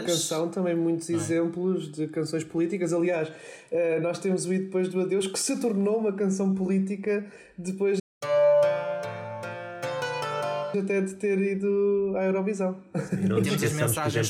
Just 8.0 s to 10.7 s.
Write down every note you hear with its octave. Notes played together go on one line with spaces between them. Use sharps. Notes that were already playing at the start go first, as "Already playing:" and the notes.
D3 D5
F3
A2
F3
D3 C5
B4
G3 A4
F4